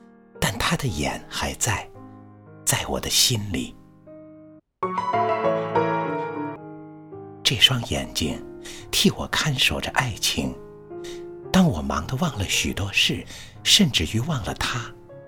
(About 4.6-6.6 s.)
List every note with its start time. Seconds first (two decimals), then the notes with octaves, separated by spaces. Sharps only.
4.83 F#3 C#6
4.98 B5
5.13 A2 F5
5.29 E5
5.44 E3 C#5
5.75 E3 A#4
6.06 D3
6.36 D3